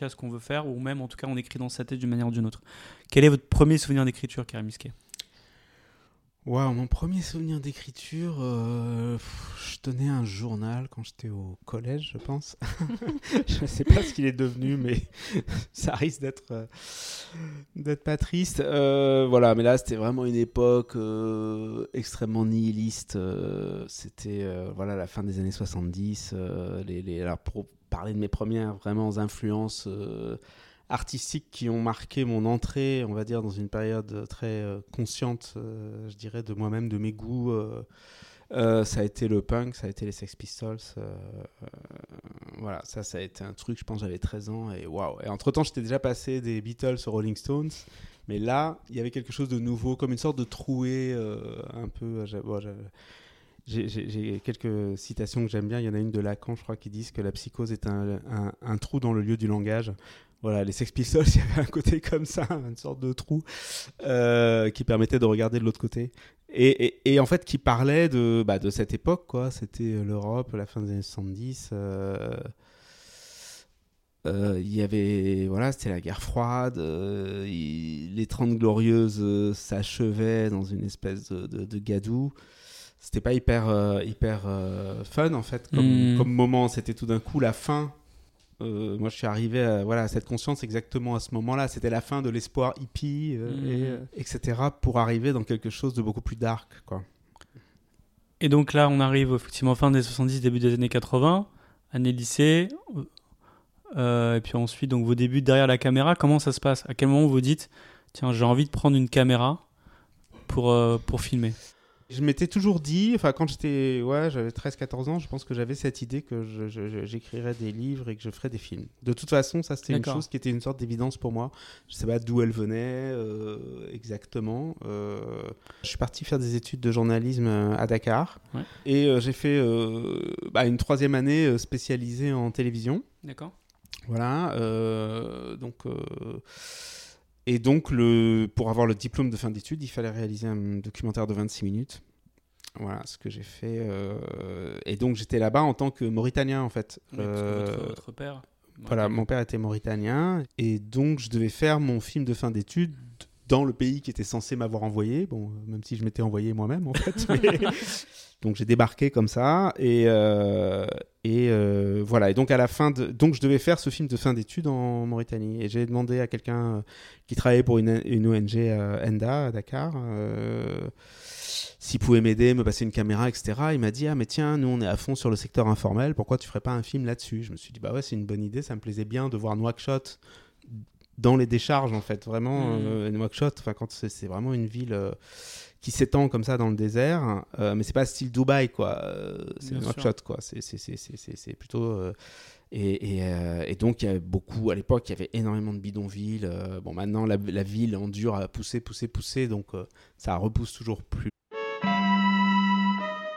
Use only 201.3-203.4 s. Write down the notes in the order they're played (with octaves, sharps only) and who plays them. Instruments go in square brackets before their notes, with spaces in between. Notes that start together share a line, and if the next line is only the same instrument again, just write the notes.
[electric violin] A4 C#5
[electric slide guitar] G3 F5 [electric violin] B5 E6
[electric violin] D#5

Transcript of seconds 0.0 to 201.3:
à ce qu'on veut faire, ou même en tout cas on écrit dans sa tête d'une manière ou d'une autre. Quel est votre premier souvenir d'écriture, Karim Wow, mon premier souvenir d'écriture, euh, je tenais un journal quand j'étais au collège, je pense. je ne sais pas ce qu'il est devenu, mais ça risque d'être euh, pas triste. Euh, voilà, mais là c'était vraiment une époque extrêmement nihiliste. c'était voilà la fin des années 70. les, les, alors pour parler de mes premières vraiment influences artistiques qui ont marqué mon entrée, on va dire, dans une période très euh, consciente, euh, je dirais, de moi-même, de mes goûts. Euh, ça a été le punk, ça a été les Sex Pistols. voilà, ça, ça a été un truc, je pense, j'avais 13 ans et waouh. Et entre-temps, j'étais déjà passé des Beatles aux Rolling Stones. Mais là, il y avait quelque chose de nouveau, comme une sorte de trouée un peu. j'ai quelques citations que j'aime bien. Il y en a une de Lacan, je crois, qui disent que la psychose est un trou dans le lieu du langage voilà, les Sex Pistols, il y avait un côté comme ça, une sorte de trou euh, qui permettait de regarder de l'autre côté. Et, et, en fait, qui parlait de, bah, de cette époque, quoi. C'était l'Europe, la fin des années 70. Euh, Euh, il y avait voilà c'était la guerre froide euh, les 30 glorieuses euh, s'achevaient dans une espèce de, de, de gadou c'était pas hyper hyper fun en fait comme, Mm. comme moment c'était tout d'un coup la fin Euh, moi je suis arrivé à, voilà à cette conscience exactement à ce moment là c'était la fin de l'espoir hippie euh, Mm. et, euh, etc pour arriver dans quelque chose de beaucoup plus dark quoi. Et donc là, on arrive effectivement fin des 70, début des années 80, année lycée. Euh, et puis ensuite, donc vos débuts derrière la caméra, comment ça se passe? À quel moment vous dites, tiens, j'ai envie de prendre une caméra pour, pour filmer? Je m'étais toujours dit, enfin quand j'étais, ouais, j'avais 13-14 ans, je pense que j'avais cette idée que j'écrirais des livres et que je ferais des films. De toute façon, ça c'était une chose qui était une sorte d'évidence pour moi. Je sais pas d'où elle venait euh, exactement. Euh, je suis parti faire des études de journalisme euh, à Dakar Ouais. et euh, j'ai fait bah, une troisième année spécialisée en télévision. D'accord. Voilà, donc et donc le pour avoir le diplôme de fin d'études, il fallait réaliser un documentaire de 26 minutes. Voilà, ce que j'ai fait. euh, et donc j'étais là-bas en tant que Mauritanien en fait. votre, Euh, votre père. voilà, mon père était mauritanien et donc je devais faire mon film de fin d'études dans le pays qui était censé m'avoir envoyé. Bon, euh, même si je m'étais envoyé moi-même en fait. mais- donc j'ai débarqué comme ça et euh, et euh, voilà. Et donc à la fin de, donc je devais faire ce film de fin d'études en Mauritanie et j'ai demandé à quelqu'un euh, qui travaillait pour une, une ONG à Enda à Dakar. euh, s'il pouvait m'aider, me passer une caméra, etc. Il m'a dit Ah, mais tiens, nous on est à fond sur le secteur informel, pourquoi tu ferais pas un film là-dessus? Je me suis dit Bah ouais, c'est une bonne idée, ça me plaisait bien de voir Nouakchott dans les décharges, en fait. Vraiment, Mhm. euh, Nouakchott, enfin, quand c'est vraiment une ville euh, qui s'étend comme ça dans le désert, euh, mais c'est pas style Dubaï, quoi. Euh, c'est Nouakchott, quoi. C'est- c'est- c'est- c'est c'est- c'est plutôt. euh, euh, et donc, il y avait beaucoup, à l'époque, il y avait énormément de bidonvilles. euh, bon, maintenant, la, ville en dur a poussé, poussé, poussé, donc euh, ça repousse toujours plus